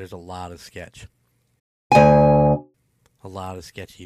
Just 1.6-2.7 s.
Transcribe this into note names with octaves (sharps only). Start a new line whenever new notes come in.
D2 G#5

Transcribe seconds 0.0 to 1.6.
There's a lot of sketch,